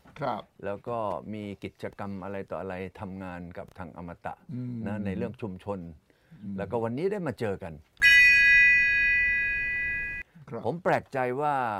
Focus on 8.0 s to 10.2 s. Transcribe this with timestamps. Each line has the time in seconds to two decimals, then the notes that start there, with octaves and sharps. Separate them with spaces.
8.02 G#6 B6 D#7 F#7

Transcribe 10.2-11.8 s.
ครับผมแปลกใจว่า